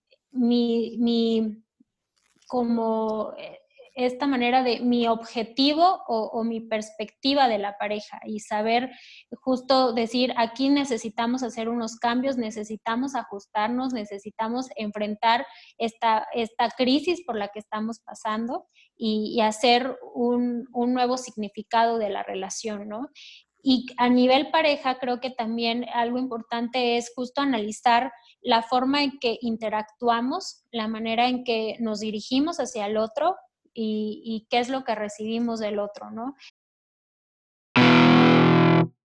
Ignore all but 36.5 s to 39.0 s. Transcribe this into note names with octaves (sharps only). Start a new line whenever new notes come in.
B2 E3